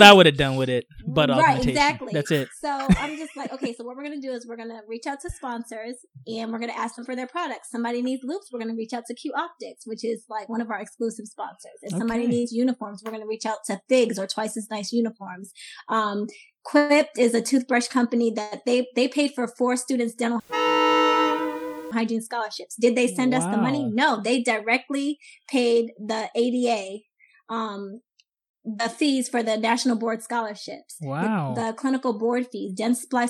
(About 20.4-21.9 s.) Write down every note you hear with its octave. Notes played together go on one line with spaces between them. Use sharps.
D#4 A4 B4 A#5